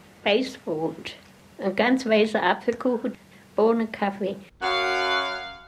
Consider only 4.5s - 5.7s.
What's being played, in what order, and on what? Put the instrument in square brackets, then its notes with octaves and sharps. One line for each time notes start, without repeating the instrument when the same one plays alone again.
[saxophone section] F#2 F#5 [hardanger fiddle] F5